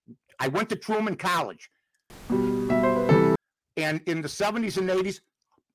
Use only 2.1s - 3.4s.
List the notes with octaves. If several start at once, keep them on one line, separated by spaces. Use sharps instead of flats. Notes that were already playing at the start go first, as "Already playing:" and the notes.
B2 G3
B2 G3 E5
C5
B4
C3 E3 G3 A4